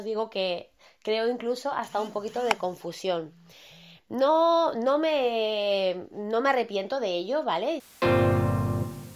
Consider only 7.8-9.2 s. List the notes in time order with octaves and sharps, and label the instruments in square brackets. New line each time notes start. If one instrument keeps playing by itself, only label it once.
[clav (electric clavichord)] G1 A#2 G3 C4 F4 C5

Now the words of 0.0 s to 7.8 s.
digo que creo incluso hasta un poquito de confusión. No, no, me, no me arrepiento de ello, ¿vale?